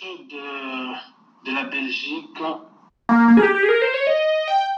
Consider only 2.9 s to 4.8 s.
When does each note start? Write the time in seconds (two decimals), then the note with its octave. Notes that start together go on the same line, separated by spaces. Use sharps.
3.09 A#3
3.28 A#3
3.37 G#4
3.42 G4
3.55 G4
3.63 G#4
3.69 A#4
3.82 C5
3.94 C#5
4.07 D#5
4.48 G5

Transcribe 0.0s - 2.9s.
de, de la Belgique